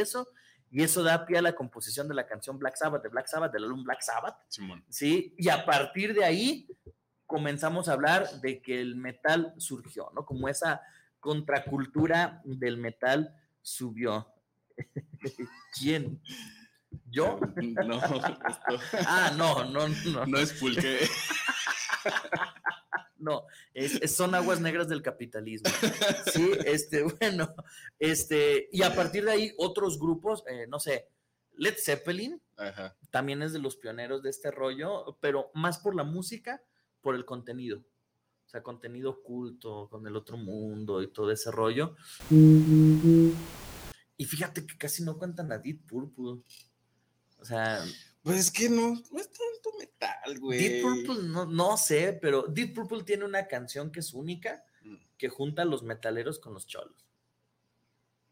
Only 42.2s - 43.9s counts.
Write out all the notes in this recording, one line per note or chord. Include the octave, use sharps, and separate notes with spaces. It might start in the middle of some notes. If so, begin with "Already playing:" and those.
D#3
D#3
E3